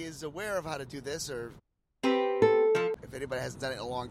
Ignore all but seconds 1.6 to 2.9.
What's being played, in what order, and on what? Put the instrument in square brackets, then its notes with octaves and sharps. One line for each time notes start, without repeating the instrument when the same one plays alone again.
[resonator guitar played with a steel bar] C4 G4 B4
[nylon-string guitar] A4
[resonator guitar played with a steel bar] F3 A4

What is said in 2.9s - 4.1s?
if anybody hasn't done it in a long